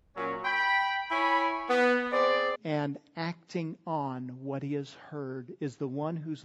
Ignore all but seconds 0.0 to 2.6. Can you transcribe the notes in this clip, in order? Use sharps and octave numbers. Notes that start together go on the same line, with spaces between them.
A#2 F#3 C#4
G5 B5
E4 C#5 G#5 B5
B3
C4 G#4 D5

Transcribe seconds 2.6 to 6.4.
and acting on what he has heard is the one whose